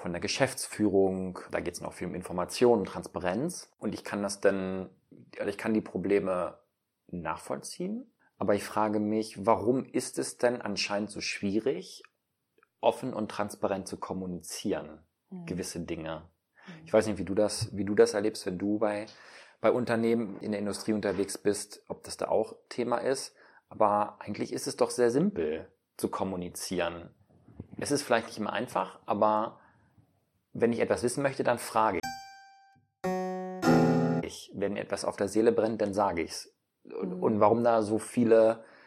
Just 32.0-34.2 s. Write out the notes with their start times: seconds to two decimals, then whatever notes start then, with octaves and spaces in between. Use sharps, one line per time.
32.03 G5
33.04 F#3
33.63 A2 C3 E3 B3 E4 F4